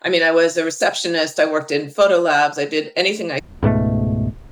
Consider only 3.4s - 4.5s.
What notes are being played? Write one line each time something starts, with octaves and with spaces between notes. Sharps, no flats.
C#2 G#2 B2 A3